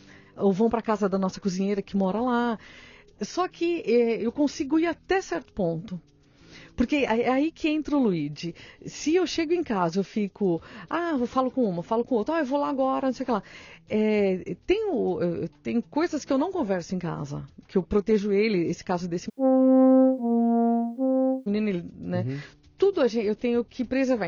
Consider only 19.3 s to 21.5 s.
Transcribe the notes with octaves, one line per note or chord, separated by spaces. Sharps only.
C4
A#3
C4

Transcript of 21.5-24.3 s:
menino, ele, né? Uhum. Tudo gente, eu tenho que preservar.